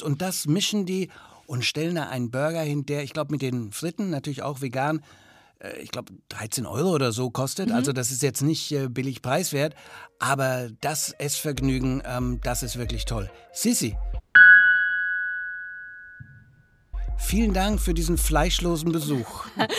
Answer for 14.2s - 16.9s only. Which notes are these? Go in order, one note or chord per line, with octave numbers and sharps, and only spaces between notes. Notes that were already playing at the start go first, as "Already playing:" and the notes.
F#6 G#6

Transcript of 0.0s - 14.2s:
Und das mischen die und stellen da einen Burger hin, der, ich glaube, mit den Fritten, natürlich auch vegan, äh, ich glaube 13 Euro oder so kostet. Also das ist jetzt nicht äh, billig preiswert, aber das Essvergnügen, ähm, das ist wirklich toll. Sissi,